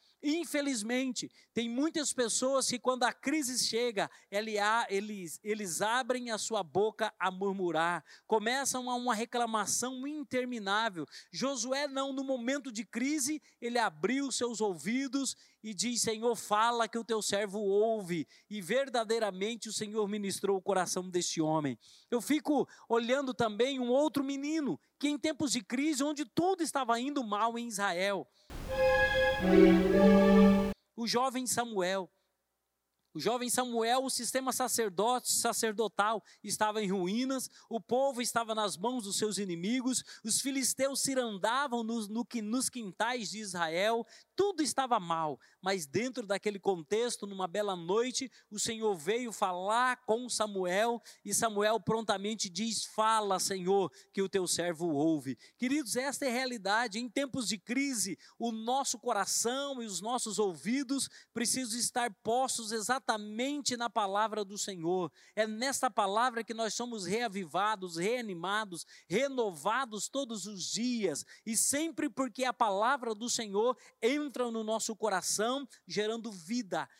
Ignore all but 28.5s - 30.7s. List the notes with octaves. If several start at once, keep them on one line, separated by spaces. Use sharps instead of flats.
C5 G#5 G#6
F#3 E4 F#4 G4 C#5
G3 A4 D5 G#5